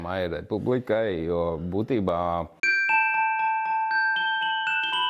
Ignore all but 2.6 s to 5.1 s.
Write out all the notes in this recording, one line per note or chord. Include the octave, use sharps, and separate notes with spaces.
G6 D7
A5 E7
A5
A5
A5
G6
A5 G7
A5 F#7
F#6 E7
G7
B5 F#7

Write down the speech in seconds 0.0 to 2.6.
maija republikai, jo būtībā